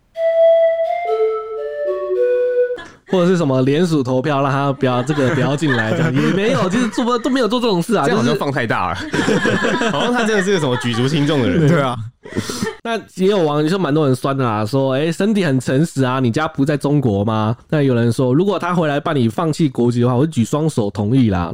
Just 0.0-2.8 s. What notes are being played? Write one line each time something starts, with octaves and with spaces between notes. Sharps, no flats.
E5
F5
A4
D5
F#4
B4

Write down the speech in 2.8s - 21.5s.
或者是什么联署投票，让他不要这个不要进来，这样也没有，就是做不都没有做这种事啊，这样好像放太大了，好像他真的是个什么举足轻重的人，对啊。那也有网友说蛮多人酸的啦，说哎，身体很诚实啊，你家不在中国吗？那有人说，如果他回来办理放弃国籍的话，我就举双手同意啦。